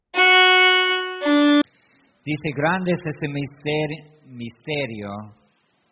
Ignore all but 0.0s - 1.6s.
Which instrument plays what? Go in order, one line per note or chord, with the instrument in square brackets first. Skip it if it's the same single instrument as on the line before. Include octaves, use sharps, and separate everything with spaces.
[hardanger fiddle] F#4
D4